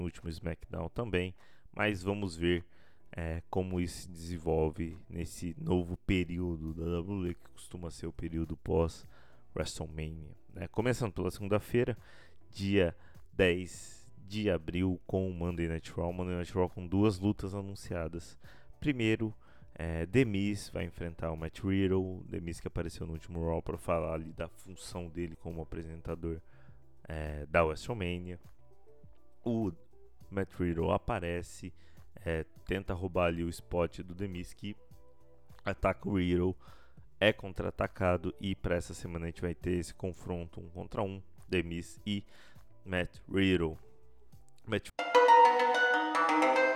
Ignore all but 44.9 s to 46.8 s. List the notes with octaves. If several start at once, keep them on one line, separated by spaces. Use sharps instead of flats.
F5
B4
A#5
B3
B3
F#5
D#4
E3
D#3
C3
C5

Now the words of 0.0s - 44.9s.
último SmackDown também, mas vamos ver é, como isso se desenvolve nesse novo período da WWE, que costuma ser o período pós WrestleMania. Né? Começando pela segunda-feira, dia 10 de abril, com o Monday Night Raw. Monday Night Raw com duas lutas anunciadas. Primeiro, é, Demis vai enfrentar o Matt Riddle, Demis que apareceu no último Raw para falar ali da função dele como apresentador é, da WrestleMania. O Matt Riddle aparece, é, tenta roubar ali o spot do Demis que ataca o Riddle, é contra-atacado e para essa semana a gente vai ter esse confronto um contra um, Demis e Matt Riddle. Matt